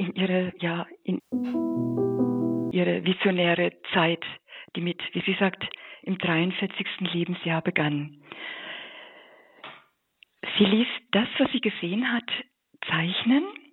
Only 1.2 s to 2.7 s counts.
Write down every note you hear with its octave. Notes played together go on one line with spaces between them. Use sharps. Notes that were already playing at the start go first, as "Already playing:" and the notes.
B3
E4
B2
G4
B3
E4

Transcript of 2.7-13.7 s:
ihre visionäre Zeit, die mit, wie sie sagt, im 43. Lebensjahr begann. Sie ließ das, was sie gesehen hat, zeichnen.